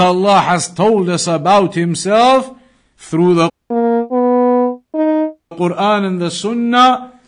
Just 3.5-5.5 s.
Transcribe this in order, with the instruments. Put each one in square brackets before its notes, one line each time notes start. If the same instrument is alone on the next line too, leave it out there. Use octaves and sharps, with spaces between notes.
[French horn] A#3
B3
D#4